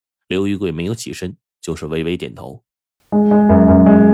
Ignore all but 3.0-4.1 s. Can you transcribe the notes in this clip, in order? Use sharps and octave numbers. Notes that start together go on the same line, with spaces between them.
G#3
G#3
F#2
F#2
G#3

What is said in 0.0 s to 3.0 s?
刘玉贵没有起身，就是微微点头。